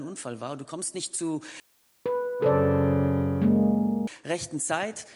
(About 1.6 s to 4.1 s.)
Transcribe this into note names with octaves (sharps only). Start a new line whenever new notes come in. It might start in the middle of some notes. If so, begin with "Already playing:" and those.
B4
F#2 C#3 A4 C5 D5
G#3 A#3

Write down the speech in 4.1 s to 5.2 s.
rechten Zeit.